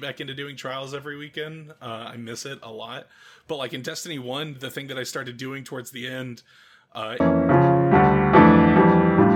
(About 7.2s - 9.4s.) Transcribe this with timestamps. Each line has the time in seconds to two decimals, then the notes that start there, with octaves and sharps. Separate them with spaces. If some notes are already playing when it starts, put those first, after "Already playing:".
Already playing: F2 E3 A#3 C#4 E4
7.49 C#3 F3 C#4 F4
7.91 D2 D3 G3
8.33 F2 E3 A3 D4
8.76 F2 E3 G3
9.18 A2 G3 D4 F4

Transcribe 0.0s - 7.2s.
back into doing Trials every weekend. Uh, I miss it a lot. But like in Destiny One, the thing that I started doing towards the end, uh,